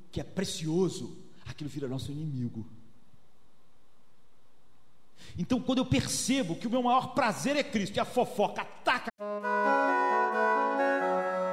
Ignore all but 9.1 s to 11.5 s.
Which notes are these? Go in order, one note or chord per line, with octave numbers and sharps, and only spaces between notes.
G#3
G#3 B4
C#4
F#4
A3
A3 B4
C#4
F#4 C#5
F#3 E5
F#3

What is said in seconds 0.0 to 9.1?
que é precioso, aquilo vira nosso inimigo. Então, quando eu percebo que o meu maior prazer é Cristo, e a fofoca ataca